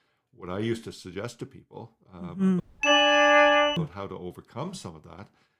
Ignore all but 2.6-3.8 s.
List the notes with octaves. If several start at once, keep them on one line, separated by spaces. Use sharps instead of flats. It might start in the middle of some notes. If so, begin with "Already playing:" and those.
D4 G#5 E7 F#7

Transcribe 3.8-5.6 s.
about how to overcome some of that.